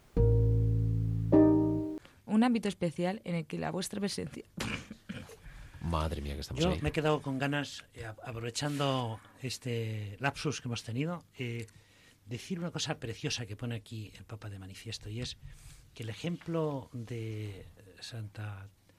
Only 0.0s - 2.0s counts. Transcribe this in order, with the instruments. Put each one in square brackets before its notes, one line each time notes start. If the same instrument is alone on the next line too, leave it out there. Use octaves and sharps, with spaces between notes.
[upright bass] A1 [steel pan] A#4
[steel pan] D#4 G4 D5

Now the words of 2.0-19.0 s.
Un ámbito especial en el que la vuestra presencia Madre mía que estamos Yo ahí. me he quedado con ganas, eh, aprovechando este lapsus que hemos tenido, eh, decir una cosa preciosa que pone aquí el Papa de Manifiesto, y es que el ejemplo de Santa